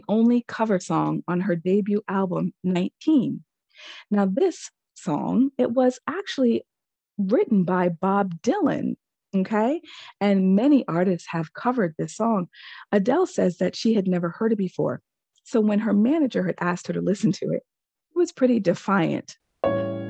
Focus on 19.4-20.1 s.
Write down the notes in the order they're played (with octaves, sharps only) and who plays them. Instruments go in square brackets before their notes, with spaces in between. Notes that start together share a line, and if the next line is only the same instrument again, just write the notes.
[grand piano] A2 E3 G3 C#4 E4 [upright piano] C#5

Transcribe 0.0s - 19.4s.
only cover song on her debut album, 19. Now, this song, it was actually written by Bob Dylan Okay. And many artists have covered this song. Adele says that she had never heard it before. So when her manager had asked her to listen to it, she was pretty defiant